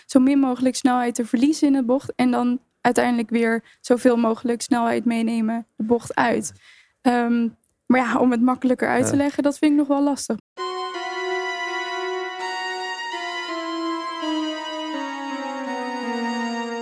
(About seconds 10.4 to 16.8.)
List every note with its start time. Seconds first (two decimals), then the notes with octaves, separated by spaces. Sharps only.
10.57 F#4 C6
10.94 F4 B5
11.30 F4
11.67 F#4
12.39 A#5
13.12 F4 B5
13.48 E4 C6
13.85 E4
14.21 D#4 B5
14.93 C#4 A#5
15.30 C4
15.67 B3 A#5
16.03 A#3
16.39 A#3